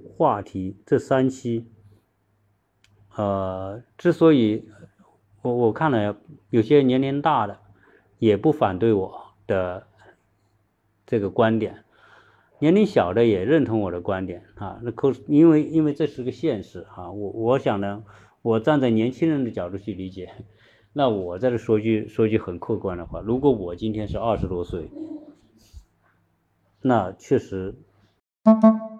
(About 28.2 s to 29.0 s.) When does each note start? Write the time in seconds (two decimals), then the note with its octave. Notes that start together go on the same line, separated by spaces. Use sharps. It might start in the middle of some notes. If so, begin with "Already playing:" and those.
28.46 A3
28.63 A3